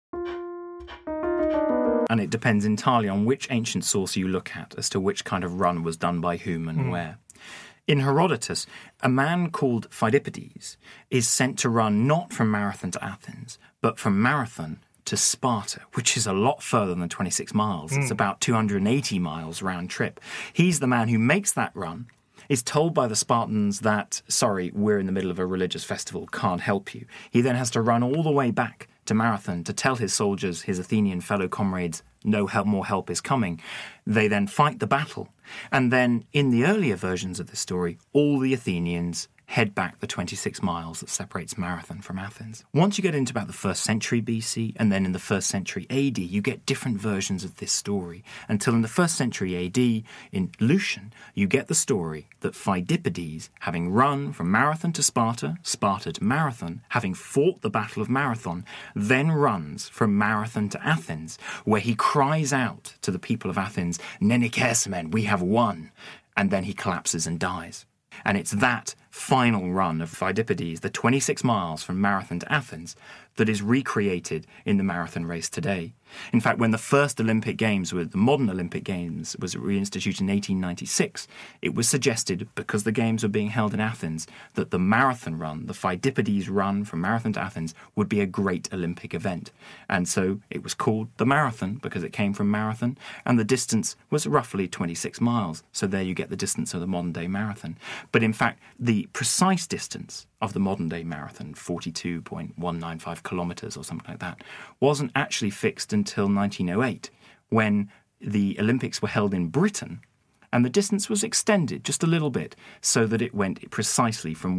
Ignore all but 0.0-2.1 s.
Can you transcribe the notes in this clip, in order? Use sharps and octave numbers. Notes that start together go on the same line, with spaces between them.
F4
D#4
F4
D#4
D4
B3
A#3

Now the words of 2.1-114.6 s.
And it depends entirely on which ancient source you look at as to which kind of run was done by whom and mm. where. In Herodotus, a man called Phidippides is sent to run not from Marathon to Athens, but from Marathon to Sparta, which is a lot further than 26 miles. Mm. It's hmm. about 280 miles round trip. He's the man who makes that run, is told by the Spartans that, sorry, we're in the middle of a religious festival, can't help you. He then has to run all the way back to Marathon to tell his soldiers, his Athenian fellow comrades, no help, more help is coming. They then fight the battle. And then, in the earlier versions of the story, all the Athenians head back the 26 miles that separates Marathon from Athens. Once you get into about the first century BC and then in the first century AD, you get different versions of this story. Until in the first century AD, in Lucian, you get the story that Phidippides, having run from Marathon to Sparta, Sparta to Marathon, having fought the Battle of Marathon, then runs from Marathon to Athens, where he cries out to the people of Athens, Nenikesemen, we have won. And then he collapses and dies. And it's that final run of Phidippides, the 26 miles from Marathon to Athens, that is recreated in the marathon race today. In fact, when the first Olympic Games, the modern Olympic Games, was reinstituted in 1896, it was suggested, because the Games were being held in Athens, that the marathon run, the Phidippides run from Marathon to Athens, would be a great Olympic event. And so it was called the marathon because it came from marathon, and the distance was roughly 26 miles. So there you get the distance of the modern day marathon. But in fact, the precise distance of the modern day marathon, 42.195 kilometres or something like that, wasn't actually fixed until 1908 when the Olympics were held in Britain and the distance was extended just a little bit so that it went precisely from